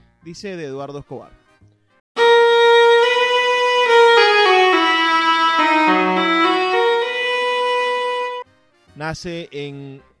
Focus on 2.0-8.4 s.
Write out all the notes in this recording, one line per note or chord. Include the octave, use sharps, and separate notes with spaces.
A#4
B4
A#4
G#4
F#4
E4
D#4
F#3
E4
F#4
A#4
B4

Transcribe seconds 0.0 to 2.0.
Dice de Eduardo Escobar.